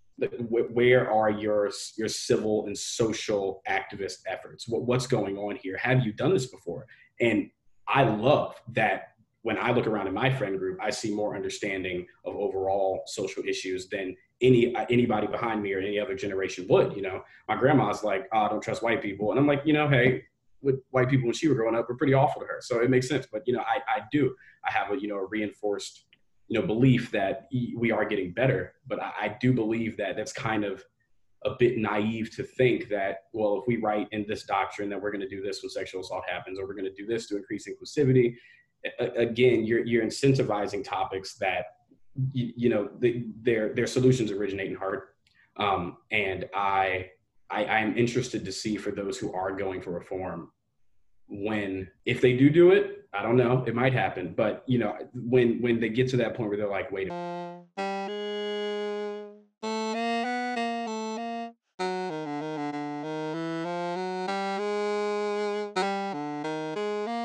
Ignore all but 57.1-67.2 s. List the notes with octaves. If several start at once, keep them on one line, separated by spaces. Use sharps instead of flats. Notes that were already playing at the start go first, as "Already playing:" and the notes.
Already playing: F3
G3
G#3
A3
A#3
B3
A#3
A3
A#3
F#3
D#3
D3
D#3
D3
D3
D#3
E3
F3
F#3
G3
G#3
F#3
G3
D3
D#3
G#3
A#3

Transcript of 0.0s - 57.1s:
where are your your civil and social activist efforts? What, what's going on here? Have you done this before? And I love that when I look around in my friend group, I see more understanding of overall social issues than any uh, anybody behind me or any other generation would. You know, my grandma's like, oh, I don't trust white people," and I'm like, you know, hey, with white people when she was growing up were pretty awful to her, so it makes sense. But you know, I I do I have a you know a reinforced you know belief that we are getting better, but I, I do believe that that's kind of a bit naive to think that well if we write in this doctrine that we're going to do this when sexual assault happens or we're going to do this to increase inclusivity again, you're you're incentivizing topics that you, you know the, their their solutions originate in heart, um, and I, I I'm interested to see for those who are going for reform when if they do do it i don't know it might happen. But you know when when they get to that point where they're like wait a